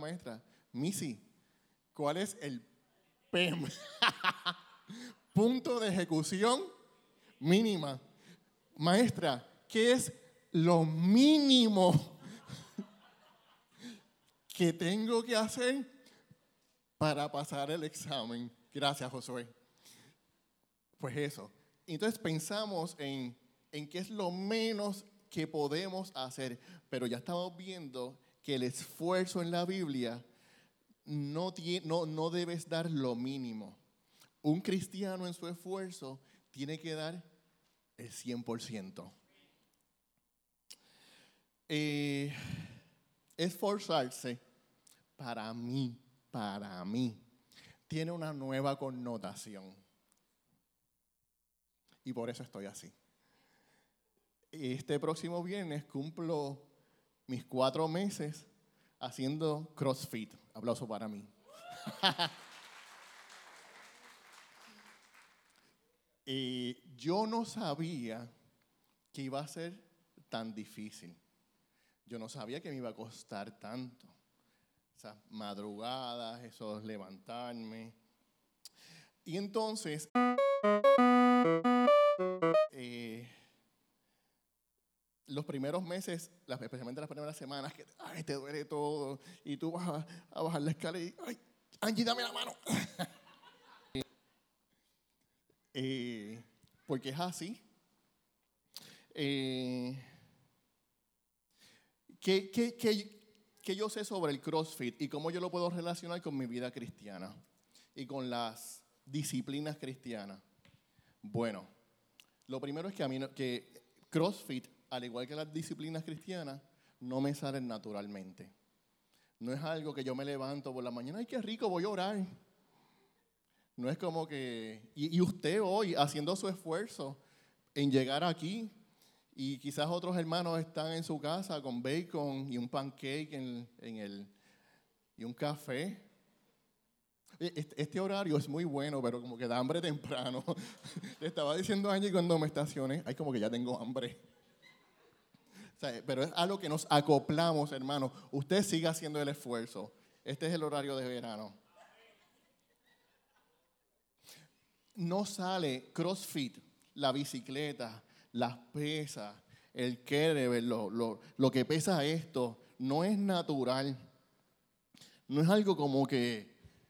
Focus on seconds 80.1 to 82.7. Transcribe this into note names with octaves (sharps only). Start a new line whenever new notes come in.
B3
C#5
G#3
C#5
B3
E3
B3
D5
F#3
E3
D#5